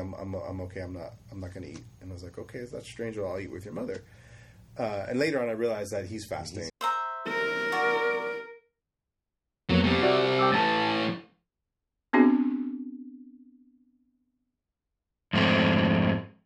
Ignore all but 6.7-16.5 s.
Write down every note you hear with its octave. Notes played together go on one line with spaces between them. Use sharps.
C5 E5 A#5
A#4
F#4 D5
F2 F#3 A#3 B3
C3 G3
F#4 D5 E5
G5 D6 E6
A2 E3 A5 A6
B3 C4 D4 F#4 G#4
F2 G#2 A3 C4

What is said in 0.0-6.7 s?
I'm, I'm, I'm okay. I'm not, I'm not going to eat." And I was like, "Okay, that's strange. Well, I'll eat with your mother." Uh, and later on, I realized that he's fasting.